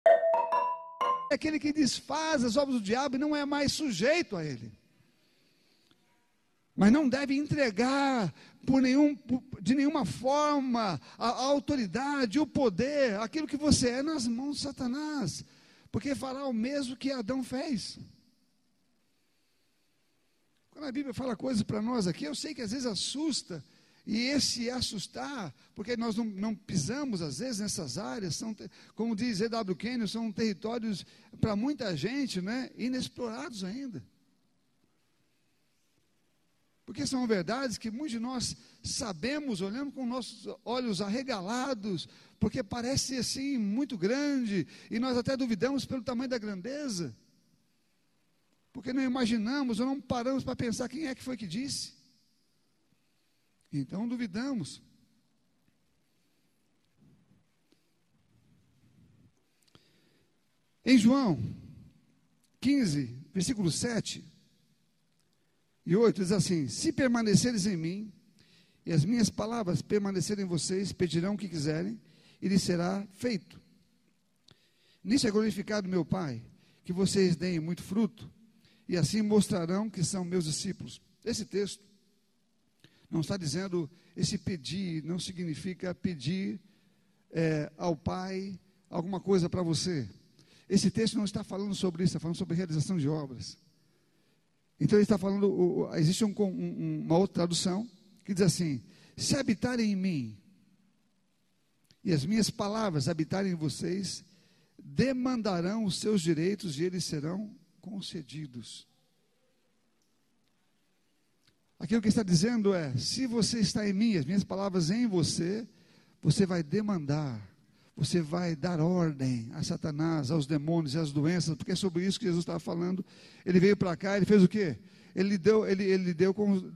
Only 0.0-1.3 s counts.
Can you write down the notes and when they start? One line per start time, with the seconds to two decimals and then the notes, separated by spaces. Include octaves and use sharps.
0.06 E5
0.34 A#5
0.52 B5
1.01 C6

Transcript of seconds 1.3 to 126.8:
é aquele que desfaz as obras do diabo e não é mais sujeito a ele. Mas não deve entregar por nenhum, de nenhuma forma a, a autoridade, o poder, aquilo que você é nas mãos de Satanás, porque fará o mesmo que Adão fez. Quando a Bíblia fala coisas para nós aqui, eu sei que às vezes assusta, e esse assustar, porque nós não, não, pisamos às vezes nessas áreas, são, como diz E.W. Kenyon, são territórios para muita gente né, inexplorados ainda. Porque são verdades que muitos de nós sabemos, olhamos com nossos olhos arregalados, porque parece assim muito grande, e nós até duvidamos pelo tamanho da grandeza. Porque não imaginamos ou não paramos para pensar quem é que foi que disse. Então duvidamos. Em João 15, versículo 7, e 8 diz assim: Se permaneceres em mim, e as minhas palavras permanecerem em vocês, pedirão o que quiserem, e lhes será feito. Nisso é glorificado meu Pai, que vocês deem muito fruto, e assim mostrarão que são meus discípulos. Esse texto não está dizendo, esse pedir não significa pedir é, ao Pai alguma coisa para você. Esse texto não está falando sobre isso, está falando sobre realização de obras. Então ele está falando, existe um, um, uma outra tradução que diz assim: se habitarem em mim e as minhas palavras habitarem em vocês, demandarão os seus direitos e eles serão concedidos. Aquilo que está dizendo é: se você está em mim, as minhas palavras em você, você vai demandar você vai dar ordem a Satanás, aos demônios e às doenças, porque é sobre isso que Jesus estava falando. Ele veio para cá, ele fez o quê? Ele deu, ele, ele deu com os,